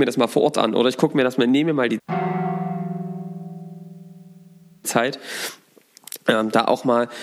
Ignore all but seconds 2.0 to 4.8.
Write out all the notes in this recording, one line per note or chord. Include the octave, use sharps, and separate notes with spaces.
E3 F#3 G3 F#4 F5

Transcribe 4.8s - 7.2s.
Zeit ähm, da auch mal